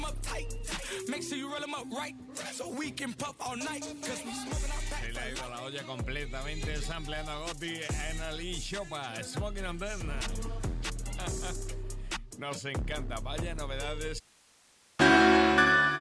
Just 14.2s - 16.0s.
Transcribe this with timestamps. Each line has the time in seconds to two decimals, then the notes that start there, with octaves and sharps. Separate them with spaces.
14.99 D2 C#4 E4 F#4 G6
15.58 D6 F#6 G#6 A6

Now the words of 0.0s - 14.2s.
up tight. Make sure you roll 'em up right. So we can puff all night. Cause we smoking our pack Se le ha ido la olla completamente sampleando a Gotti en el eShopa. Smoking on them. Nos encanta. Vaya novedades